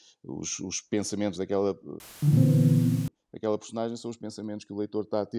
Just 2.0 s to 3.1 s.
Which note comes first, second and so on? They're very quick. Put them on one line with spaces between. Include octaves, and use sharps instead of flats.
D3 E3 A#2 C4 B3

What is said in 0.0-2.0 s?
os, os pensamentos daquela,